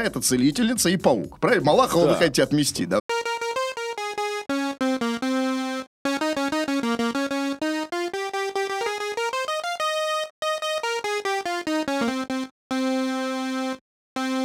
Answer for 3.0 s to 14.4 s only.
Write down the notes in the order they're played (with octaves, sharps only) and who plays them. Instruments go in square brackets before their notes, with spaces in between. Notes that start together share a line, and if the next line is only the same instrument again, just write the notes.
[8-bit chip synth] A#4
A#4
A#4
C5
A#4
G#4
G#4
C#4
C4
A#3
C4
C#4
D#4
C#4
D#4
C#4
A#3
A#3
C#4
C#4
D#4
F4
G4
G4
G4
G4
A#4
G#4
G#4
A#4
C5
D#5
F5
D#5
D#5
D#5
A#4
G#4
G4
F4
D#4
C#4
A#3
C4
C4
C4
C4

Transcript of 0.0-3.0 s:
Это целительница и паук. Правильно? Малахова Да. вы хотите отмести, да?